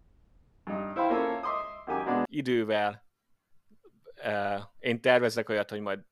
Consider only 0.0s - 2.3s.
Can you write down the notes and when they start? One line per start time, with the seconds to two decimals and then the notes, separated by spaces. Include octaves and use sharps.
0.67 G2 D#4
0.96 E4 C5 F5 G5 B5 C6
1.10 A#3 C#4 F4 A4 C#5 E5
1.43 D#5 E5 C6 D6 D#6
1.87 F#2 D#3 G4 G#5 D6
2.06 B2 G#3 B3 D4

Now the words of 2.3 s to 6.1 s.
idővel. Én tervezek olyat, hogy majd